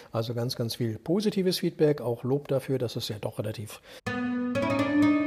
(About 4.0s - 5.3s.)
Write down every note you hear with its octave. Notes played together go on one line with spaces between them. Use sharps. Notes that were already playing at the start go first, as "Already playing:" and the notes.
B3
C#4
E4
D#4
D4
D#4